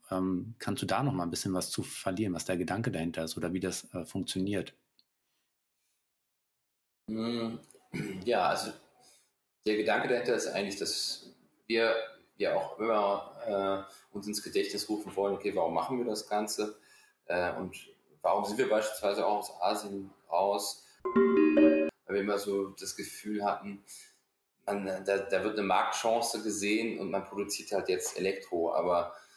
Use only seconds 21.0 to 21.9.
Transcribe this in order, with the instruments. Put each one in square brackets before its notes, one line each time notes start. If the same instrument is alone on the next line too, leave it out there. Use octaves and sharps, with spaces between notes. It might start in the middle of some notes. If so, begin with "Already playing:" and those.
[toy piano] F#4
[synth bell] A#3 [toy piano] G4
[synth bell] D#4
[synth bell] D#4 [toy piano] C#5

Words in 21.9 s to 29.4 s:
Weil wir immer so das Gefühl hatten, man, da, da wird eine Marktchance gesehen und man produziert halt jetzt Elektro, aber